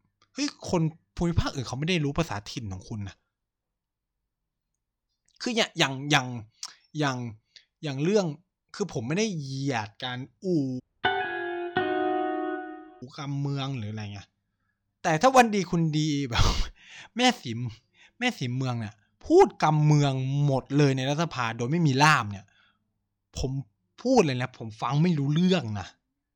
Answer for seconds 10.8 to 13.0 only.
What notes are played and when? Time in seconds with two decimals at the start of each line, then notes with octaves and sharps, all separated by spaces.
11.05 G4 A4 F#5
11.20 F4 G#5
11.77 D#4 F4 F#4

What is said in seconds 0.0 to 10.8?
เฮ้ยคนภูมิภาคอื่นเขาไม่ได้รู้ภาษาถิ่นของคุณนะคืออย่างอย่างอย่างอย่างอย่างเรื่องคือผมไม่ได้เหยียดการอู่